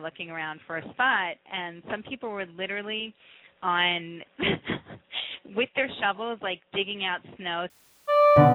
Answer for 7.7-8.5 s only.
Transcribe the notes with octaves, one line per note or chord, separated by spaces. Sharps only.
D5
B2 D3